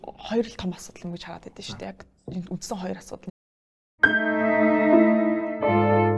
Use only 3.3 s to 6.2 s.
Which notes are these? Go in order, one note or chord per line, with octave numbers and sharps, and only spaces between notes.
A3 D#4 E5 G6
E4
G#2 F4 A4 D5